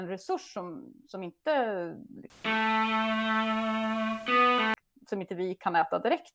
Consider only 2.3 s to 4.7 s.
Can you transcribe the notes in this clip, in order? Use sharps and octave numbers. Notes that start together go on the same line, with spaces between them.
A3
B3
A3